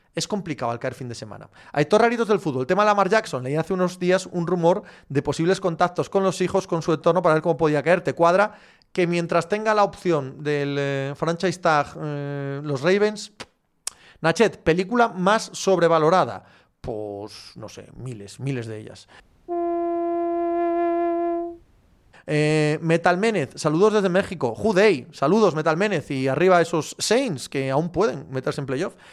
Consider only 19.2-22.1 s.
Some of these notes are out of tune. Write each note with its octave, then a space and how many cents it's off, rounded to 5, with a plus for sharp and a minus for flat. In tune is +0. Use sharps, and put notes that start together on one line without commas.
F4 -40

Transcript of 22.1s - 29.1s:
Eh, Metal Menez, saludos desde México. Judei, saludos Metal Menez y arriba esos Saints que aún pueden meterse en playoff.